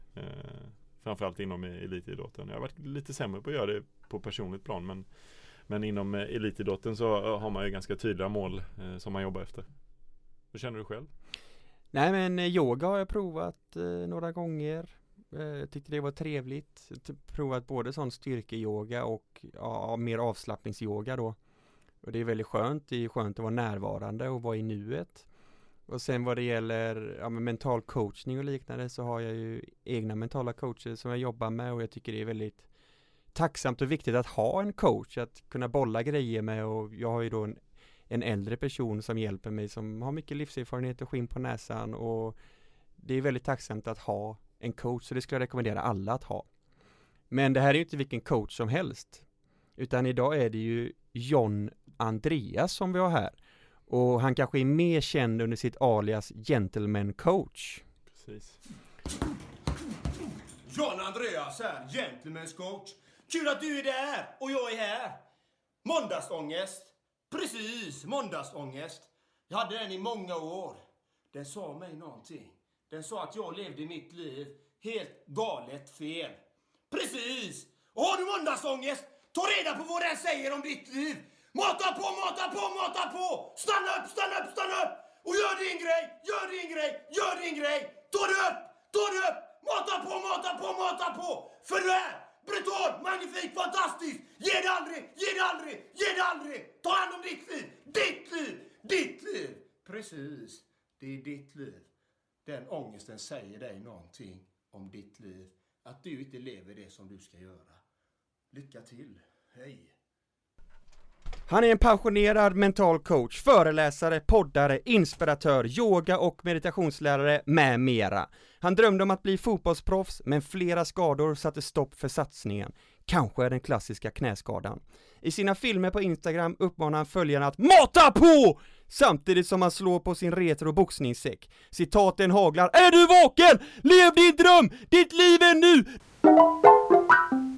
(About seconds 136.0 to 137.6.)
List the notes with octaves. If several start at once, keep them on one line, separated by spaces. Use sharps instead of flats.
D#4 G4 D#5 F#5
E5 B5
G#4 B4 F5 G5 A5 C6
F4 G4 F5
B5 D6 E6 F#6 G6 A#6
C4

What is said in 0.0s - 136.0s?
Eh, framförallt inom elitidrotten. Jag har varit lite sämre på att göra det på personligt plan men, men inom eh, elitidrotten så eh, har man ju ganska tydliga mål eh, som man jobbar efter. Hur känner du själv? Nej men eh, yoga har jag provat eh, några gånger eh, Tyckte det var trevligt typ Provat både sån styrkeyoga och ja, mer avslappningsyoga då Och det är väldigt skönt, det är skönt att vara närvarande och vara i nuet och sen vad det gäller ja, men mental coachning och liknande så har jag ju egna mentala coacher som jag jobbar med och jag tycker det är väldigt tacksamt och viktigt att ha en coach att kunna bolla grejer med och jag har ju då en en äldre person som hjälper mig som har mycket livserfarenhet och skinn på näsan och det är väldigt tacksamt att ha en coach så det skulle jag rekommendera alla att ha. Men det här är ju inte vilken coach som helst utan idag är det ju John Andreas som vi har här och han kanske är mer känd under sitt alias Gentleman coach. Precis. John Andreas här, Gentlemen's coach. Kul att du är där och jag är här. Måndagsångest. Precis, måndagsångest. Jag hade den i många år. Den sa mig någonting. Den sa att jag levde mitt liv helt galet fel. Precis! Och har du måndagsångest, ta reda på vad den säger om ditt liv. Mata på, mata på, mata på! Stanna upp, stanna upp, stanna upp! Och gör din grej, gör din grej, gör din grej! Ta det upp, ta det upp! Mata på, mata på, mata på! För du är brutal, magnifik, fantastisk! Ge det aldrig, ge det aldrig, ge det aldrig! Ta hand om ditt liv, ditt liv, ditt liv! Precis, det är ditt liv. Den ångesten säger dig någonting om ditt liv. Att du inte lever det som du ska göra. Lycka till. Hej. Han är en passionerad mental coach, föreläsare, poddare, inspiratör, yoga och meditationslärare med mera. Han drömde om att bli fotbollsproffs, men flera skador satte stopp för satsningen. Kanske den klassiska knäskadan. I sina filmer på Instagram uppmanar han följarna att MATA PÅ! Samtidigt som han slår på sin retro boxningssäck. Citaten haglar Är du vaken? Lev din dröm! Ditt liv är nu!